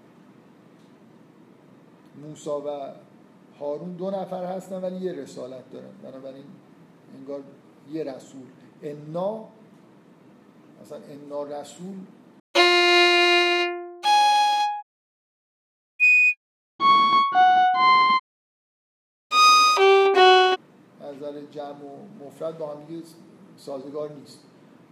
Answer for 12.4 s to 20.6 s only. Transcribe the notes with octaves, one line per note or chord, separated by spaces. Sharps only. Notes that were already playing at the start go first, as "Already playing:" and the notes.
F4
G#5
D#7
C#6
F#5
C6
D#6
G4
F#4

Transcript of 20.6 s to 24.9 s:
از نظر جمع و مفرد با هم سازگار نیست.